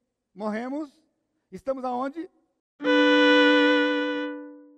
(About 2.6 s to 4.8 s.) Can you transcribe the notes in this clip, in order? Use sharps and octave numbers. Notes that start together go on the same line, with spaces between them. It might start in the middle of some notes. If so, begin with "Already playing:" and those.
D4 B4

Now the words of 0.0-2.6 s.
morremos, estamos aonde?